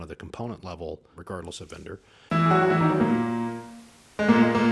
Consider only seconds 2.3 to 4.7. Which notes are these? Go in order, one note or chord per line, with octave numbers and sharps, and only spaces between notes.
E3 E4
G#4
F#3 F#4
F#4
E3 E4
D#3 D#4
F#3
A#2 A#3
G#3
A#2 A#3
G#3
A#2 A#3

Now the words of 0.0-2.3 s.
to the component level, regardless of vendor,